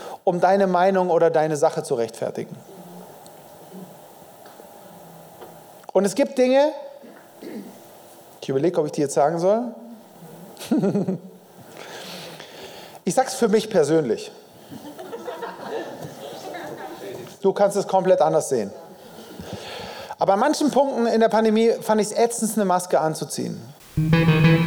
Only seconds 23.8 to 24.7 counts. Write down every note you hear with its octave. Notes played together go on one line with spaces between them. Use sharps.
D#3
E3
D#3
E3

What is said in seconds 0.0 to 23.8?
um deine Meinung oder deine Sache zu rechtfertigen. Und es gibt Dinge, ich überlege, ob ich die jetzt sagen soll. ich sage es für mich persönlich. Du kannst es komplett anders sehen. Aber an manchen Punkten in der Pandemie fand ich es ätzend, eine Maske anzuziehen.